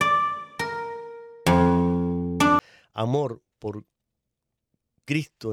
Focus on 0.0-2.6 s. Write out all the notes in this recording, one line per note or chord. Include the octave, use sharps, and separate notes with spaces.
D5
A#4
F2
D4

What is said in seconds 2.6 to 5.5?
amor por Cristo